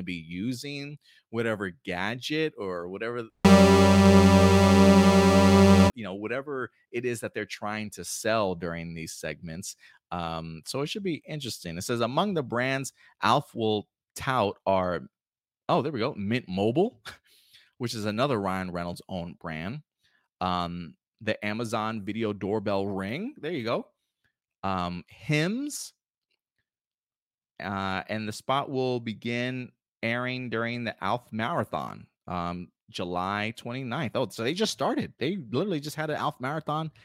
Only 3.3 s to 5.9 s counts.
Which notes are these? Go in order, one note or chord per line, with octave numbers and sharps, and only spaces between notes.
F#2 G3